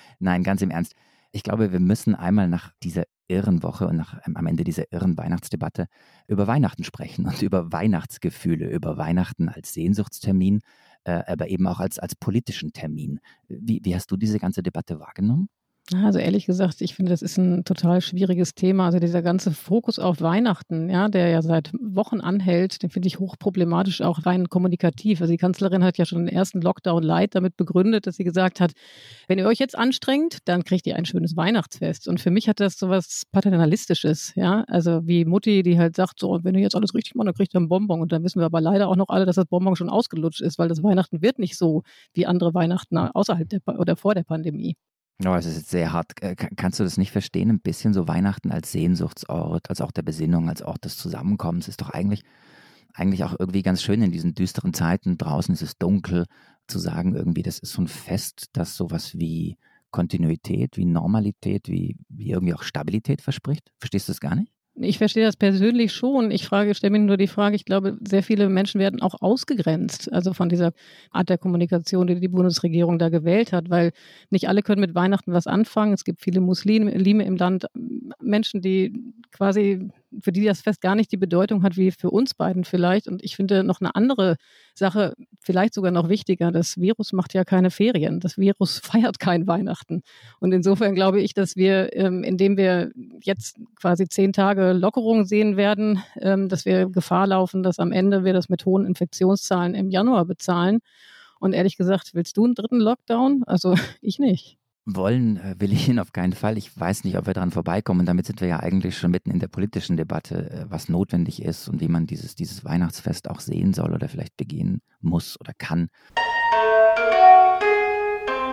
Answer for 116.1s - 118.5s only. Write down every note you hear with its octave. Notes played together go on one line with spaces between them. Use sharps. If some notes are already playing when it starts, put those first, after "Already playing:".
A#5
A3
A#3
F#4
G#4
C4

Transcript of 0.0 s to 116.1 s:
Nein, ganz im Ernst. Ich glaube, wir müssen einmal nach dieser irren Woche und nach, am Ende dieser irren Weihnachtsdebatte über Weihnachten sprechen und über Weihnachtsgefühle, über Weihnachten als Sehnsuchtstermin, äh, aber eben auch als, als politischen Termin. Wie, wie hast du diese ganze Debatte wahrgenommen? Also ehrlich gesagt, ich finde, das ist ein total schwieriges Thema. Also dieser ganze Fokus auf Weihnachten, ja, der ja seit Wochen anhält, den finde ich hochproblematisch, auch rein kommunikativ. Also die Kanzlerin hat ja schon den ersten Lockdown Light damit begründet, dass sie gesagt hat, wenn ihr euch jetzt anstrengt, dann kriegt ihr ein schönes Weihnachtsfest. Und für mich hat das sowas paternalistisches, ja. Also wie Mutti, die halt sagt, so, wenn ihr jetzt alles richtig macht, dann kriegt ihr ein Bonbon. Und dann wissen wir aber leider auch noch alle, dass das Bonbon schon ausgelutscht ist, weil das Weihnachten wird nicht so wie andere Weihnachten außerhalb der oder vor der Pandemie. Oh, es ist jetzt sehr hart. Äh, kannst du das nicht verstehen? Ein bisschen so Weihnachten als Sehnsuchtsort, als auch der Besinnung, als Ort des Zusammenkommens ist doch eigentlich, eigentlich auch irgendwie ganz schön in diesen düsteren Zeiten. Draußen ist es dunkel, zu sagen irgendwie, das ist so ein Fest, das sowas wie Kontinuität, wie Normalität, wie, wie irgendwie auch Stabilität verspricht. Verstehst du das gar nicht? Ich verstehe das persönlich schon. Ich frage, stelle mir nur die Frage, ich glaube, sehr viele Menschen werden auch ausgegrenzt, also von dieser Art der Kommunikation, die die Bundesregierung da gewählt hat, weil nicht alle können mit Weihnachten was anfangen. Es gibt viele Muslime im Land, Menschen, die quasi, für die das Fest gar nicht die Bedeutung hat wie für uns beiden vielleicht. Und ich finde noch eine andere Sache, vielleicht sogar noch wichtiger, das Virus macht ja keine Ferien. Das Virus feiert kein Weihnachten. Und insofern glaube ich, dass wir, ähm, indem wir jetzt quasi zehn Tage Lockerung sehen werden, ähm, dass wir Gefahr laufen, dass am Ende wir das mit hohen Infektionszahlen im Januar bezahlen. Und ehrlich gesagt, willst du einen dritten Lockdown? Also ich nicht. Wollen äh, will ich ihn auf keinen Fall. Ich weiß nicht, ob wir daran vorbeikommen. Damit sind wir ja eigentlich schon mitten in der politischen Debatte, äh, was notwendig ist und wie man dieses, dieses Weihnachtsfest auch sehen soll oder vielleicht begehen muss oder kann.